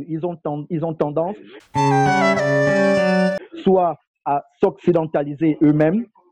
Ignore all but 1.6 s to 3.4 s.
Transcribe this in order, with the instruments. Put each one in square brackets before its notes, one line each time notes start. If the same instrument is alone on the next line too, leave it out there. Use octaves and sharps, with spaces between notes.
[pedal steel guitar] C#3 [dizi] A5
[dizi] G5
[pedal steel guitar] G3 C#4 [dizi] F#5
[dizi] E5
[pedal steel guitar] C#3 [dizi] D5 E5
[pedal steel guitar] G3 C#4
F#3